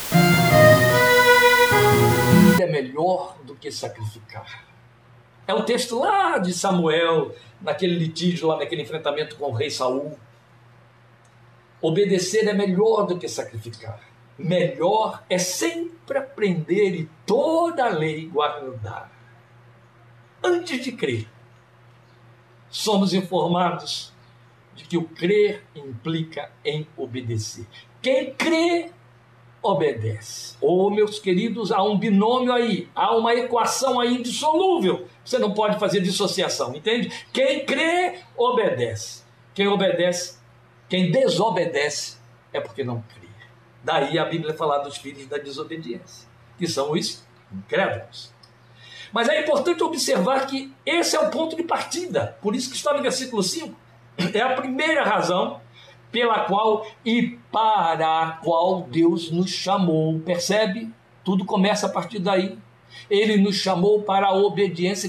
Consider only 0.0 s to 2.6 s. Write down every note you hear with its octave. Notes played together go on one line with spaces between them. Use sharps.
D3 F3 F5
B2 D#3
A#2 D3 D#5
B2
B4
B2 G#4
A#2
B2 B4
F3 G#3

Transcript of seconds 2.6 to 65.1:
é melhor do que sacrificar. É o texto lá de Samuel, naquele litígio, lá naquele enfrentamento com o rei Saul. Obedecer é melhor do que sacrificar. Melhor é sempre aprender e toda a lei guardar. Antes de crer, somos informados de que o crer implica em obedecer. Quem crê, obedece. Ou, oh, meus queridos, há um binômio aí, há uma equação aí indissolúvel. Você não pode fazer dissociação, entende? Quem crê, obedece. Quem obedece, quem desobedece, é porque não crê. Daí a Bíblia falar dos filhos da desobediência, que são os incrédulos. Mas é importante observar que esse é o ponto de partida, por isso que está no versículo 5 é a primeira razão pela qual e para a qual Deus nos chamou. Percebe? Tudo começa a partir daí. Ele nos chamou para a obediência